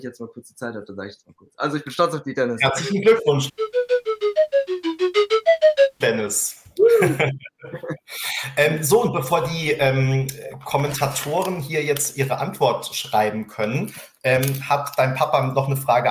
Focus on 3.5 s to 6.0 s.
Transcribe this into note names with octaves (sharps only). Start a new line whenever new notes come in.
A4
B4
B4
A4
G#4
D#5
C#5
F#4
E4
F#4
G#4
A4
E5
D#5
C#5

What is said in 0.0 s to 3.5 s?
jetzt mal kurze Zeit habe, dann sage ich das mal kurz. Also ich bin stolz auf dich, Dennis. Herzlichen Glückwunsch,